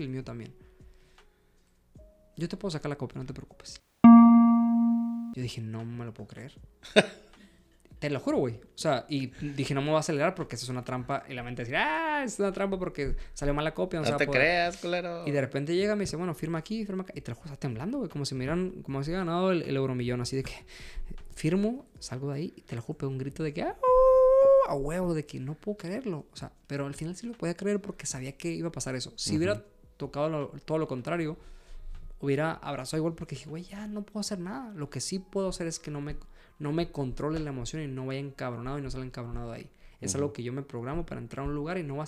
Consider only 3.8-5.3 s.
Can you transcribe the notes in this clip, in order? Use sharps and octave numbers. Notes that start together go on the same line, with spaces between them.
A#3